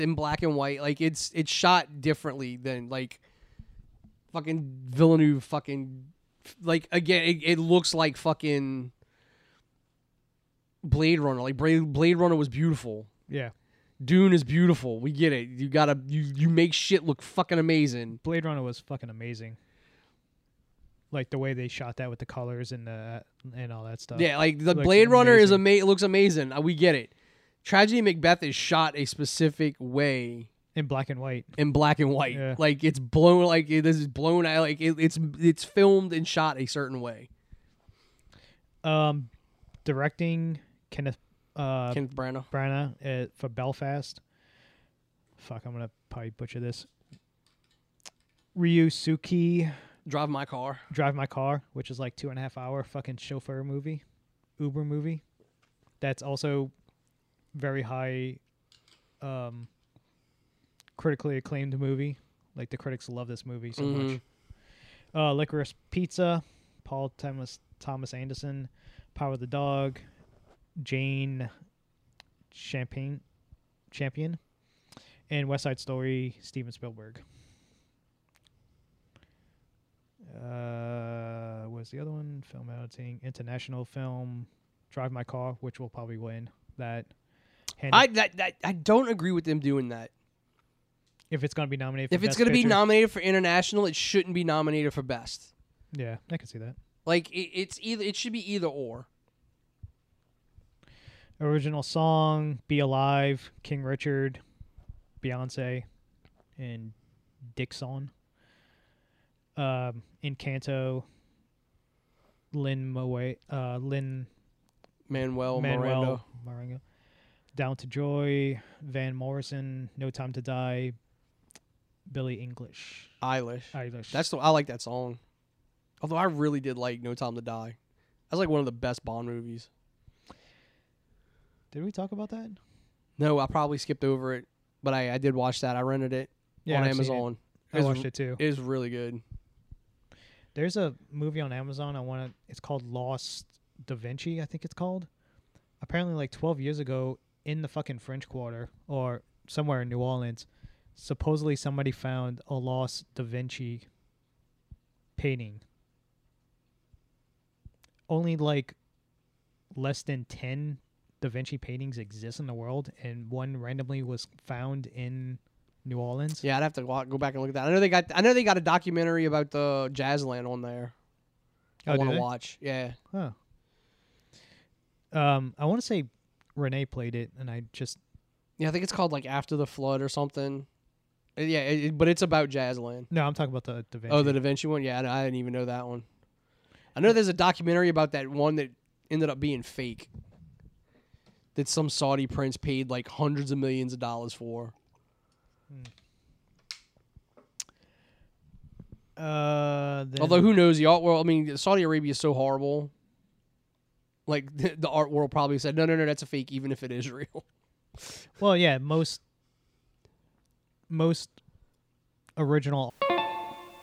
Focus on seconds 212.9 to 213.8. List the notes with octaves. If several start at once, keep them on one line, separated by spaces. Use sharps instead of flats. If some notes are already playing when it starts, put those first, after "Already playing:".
C#5
F4
A5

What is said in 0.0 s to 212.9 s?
in black and white. Like it's it's shot differently than like fucking Villeneuve fucking like again it, it looks like fucking Blade Runner. Like Blade, Blade Runner was beautiful. yeah, Dune is beautiful. We get it. You gotta you you make shit look fucking amazing. Blade Runner was fucking amazing. Like the way they shot that with the colors and the and all that stuff. Yeah, like the Looks Blade Runner is amazing. ama- looks amazing. Uh, We get it. Tragedy Macbeth is shot a specific way in black and white. in black and white. Yeah. Like it's blown like this is blown out like it, it's it's filmed and shot a certain way. Um, directing Kenneth uh, Kenneth Branagh. Branagh uh, for Belfast. Fuck, I'm gonna probably butcher this. Ryusuke Drive my car. Drive My Car, which is like two and a half hour fucking chauffeur movie, Uber movie. That's also very high, um, critically acclaimed movie. Like the critics love this movie so much. Mhm. Uh, Licorice Pizza, Paul Thomas Thomas Anderson, Power of the Dog, Jane Champagne Champion, and West Side Story, Steven Spielberg. Uh, what's the other one? Film editing, international film, Drive My Car, which will probably win that. I that, that, I don't agree with them doing that. if it's gonna be nominated, for If it's going to be nominated for international, it shouldn't be nominated for best. yeah, I can see that. Like it, it's either it should be either or. Original song, Be Alive, King Richard, Beyonce, and Dixson. Um, Encanto, Lin Moe, uh, Lin Manuel, Manuel Miranda. Miranda, Down to Joy, Van Morrison, No Time to Die, Billie English, Eilish. Eilish. That's the I like that song. Although I really did like No Time to Die. That's like one of the best Bond movies. Did we talk about that? No, I probably skipped over it, but I, I did watch that. I rented it on I've seen Amazon. It. I was- watched it too. It is really good. There's a movie on Amazon. I want to. It's called Lost Da Vinci. I think it's called. Apparently, like 12 years ago, in the fucking French Quarter or somewhere in New Orleans, supposedly somebody found a lost Da Vinci painting. Only like less than 10 Da Vinci paintings exist in the world, and one randomly was found in New Orleans. Yeah, I'd have to go back and look at that. I know they got I know they got a documentary about the Jazzland on there. I Oh, want to watch. Yeah. Huh. Um, I want to say Renee played it, and I just Yeah, I think it's called like After the Flood or something. Uh, Yeah, it, it- but it's about Jazzland. no, I'm talking about the Da Vinci. Oh, the Da Vinci one? Yeah, I, I didn't even know that one. I know there's a documentary about that one that ended up being fake. That some Saudi prince paid like hundreds of millions of dollars for. Uh, Although who knows the art world? I mean, Saudi Arabia is so horrible. Like the, the art world probably said, no, no, no, that's a fake, even if it is real. well, yeah, most most original